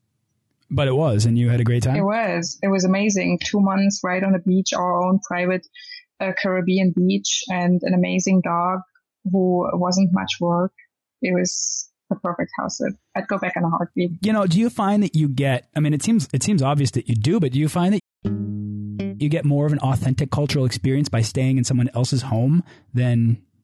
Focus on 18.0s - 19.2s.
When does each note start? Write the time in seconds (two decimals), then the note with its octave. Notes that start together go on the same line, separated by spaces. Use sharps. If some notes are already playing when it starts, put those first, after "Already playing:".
18.25 G#2 G3
18.99 G3